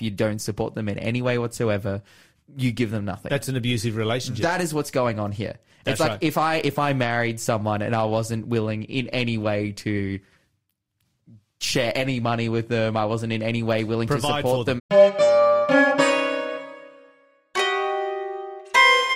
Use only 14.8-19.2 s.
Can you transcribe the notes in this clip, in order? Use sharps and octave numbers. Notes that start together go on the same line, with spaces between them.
G3
A#2 D5
C4 C#4
D#4 B4 C#5
F#4 G4 D#5
B4 C5 C6